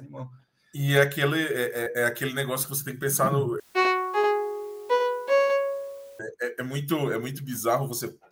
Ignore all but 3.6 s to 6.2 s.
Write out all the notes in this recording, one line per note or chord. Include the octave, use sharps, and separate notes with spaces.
F#4
G#4
B4
C#5